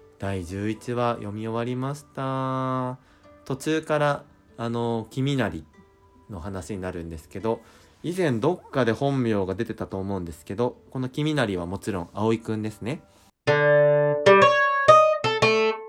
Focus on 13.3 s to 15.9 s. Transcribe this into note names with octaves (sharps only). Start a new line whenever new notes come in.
D3
G3
C#5
D#5
A4
A3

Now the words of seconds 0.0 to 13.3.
第11話読み終わりました。途中から、あの、君なりの話になるんですけど、以前どっかで本名が出てたと思うんですけど、この君なりはもちろん葵くんですね。